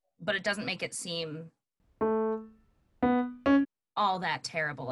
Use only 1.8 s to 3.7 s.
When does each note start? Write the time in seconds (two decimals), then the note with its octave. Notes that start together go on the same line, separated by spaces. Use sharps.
2.01 A3
3.03 B3
3.46 C#4